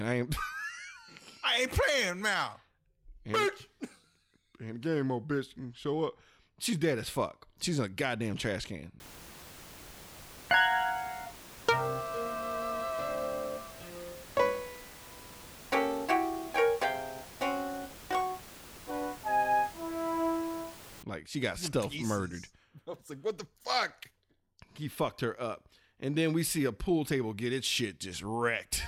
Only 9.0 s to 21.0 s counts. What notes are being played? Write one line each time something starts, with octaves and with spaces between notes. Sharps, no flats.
F5 F#5 A#5 F#6 G#6
G2 C3 A#4 C5 E5 D6
A#3
D2 C4 D4
F3
B4 C#5
A#3 C#4 G4 A4
E4 F#4 G4
A#4 C#5 G5 G#5
C3 G#4 F5 G5
C4 C#4 F#4
F#4 F#5 C#6
D4 F#4 B4
C3 D#5 G#5
E4